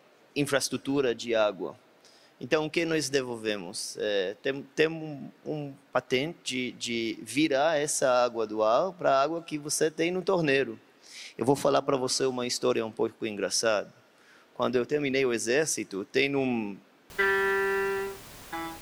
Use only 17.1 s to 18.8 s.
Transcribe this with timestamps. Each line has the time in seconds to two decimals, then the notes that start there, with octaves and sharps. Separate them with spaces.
17.19 G3
18.53 E3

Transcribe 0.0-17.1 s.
infraestrutura de água. Então, o que nós devolvemos? É, tem, tem um, um, patente de, de virar essa água do ar para a água que você tem no torneiro. Eu vou falar para você uma história um pouco engraçada. Quando eu terminei o exército, tem um